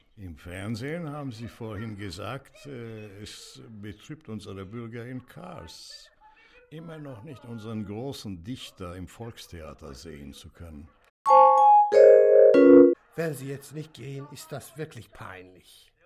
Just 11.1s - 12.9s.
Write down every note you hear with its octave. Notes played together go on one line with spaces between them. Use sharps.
C5 G#5 A5 C#6
G#5
G#4 A#4 C5 C#5 D#5
C#4 F4 A#4 B4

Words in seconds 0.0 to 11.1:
Im Fernsehen haben Sie vorhin gesagt, äh, es betrübt unsere Bürger in Kars, immer noch nicht unseren großen Dichter im Volkstheater sehen zu können.